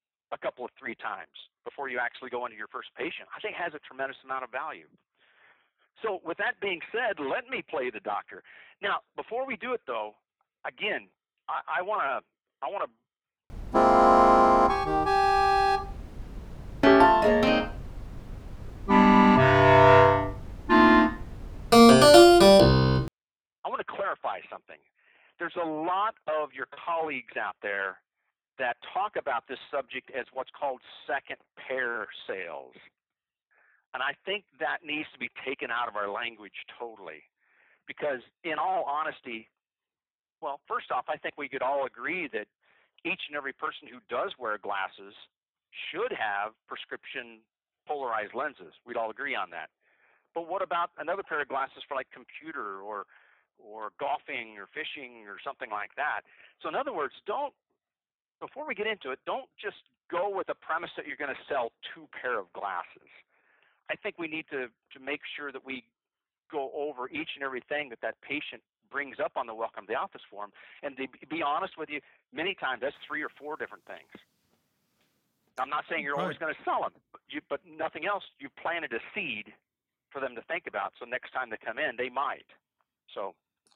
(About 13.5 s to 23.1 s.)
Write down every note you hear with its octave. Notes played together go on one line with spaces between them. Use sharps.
G#3 A#3 C4 E4 F4
G4 G#5 C#6
D#3 G4
G4 G#5
A3 C#4 G4
F4 A5
G#3 A#3 C#5
C4 D#4
G3 G#3 B3 D4 E4 G4
G2 C3
A3 A#3 C4 D4 D#4 F4
A#3
C3
D4
F4
G3
C2